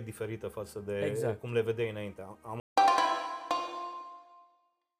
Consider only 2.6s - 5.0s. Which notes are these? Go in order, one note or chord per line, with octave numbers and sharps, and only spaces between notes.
G4
F4
E4
F4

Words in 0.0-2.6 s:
diferită față de Exact. cum le vedeai înainte. Am- Am